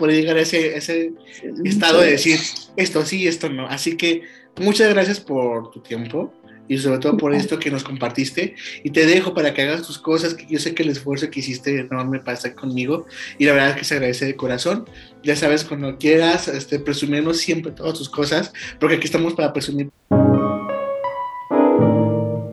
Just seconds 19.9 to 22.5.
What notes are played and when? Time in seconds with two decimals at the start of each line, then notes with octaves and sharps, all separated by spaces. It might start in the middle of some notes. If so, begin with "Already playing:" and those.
20.11 G2 B2 G#3 C#4 D#4
20.34 D#5 C#6
20.69 C#5
21.04 B5
21.51 C4 D4 E4 G#4 A#4 B4
21.79 A2 D#3 A#4 D5